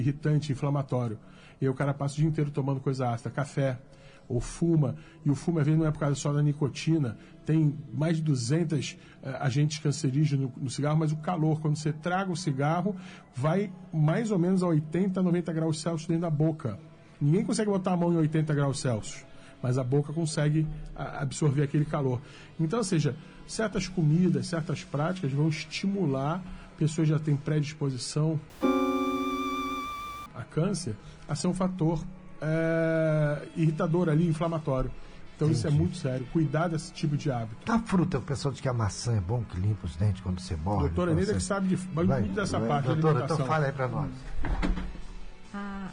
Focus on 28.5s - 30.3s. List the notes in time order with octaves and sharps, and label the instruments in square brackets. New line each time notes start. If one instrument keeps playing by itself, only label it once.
[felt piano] C4 C#4 F#4 [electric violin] D6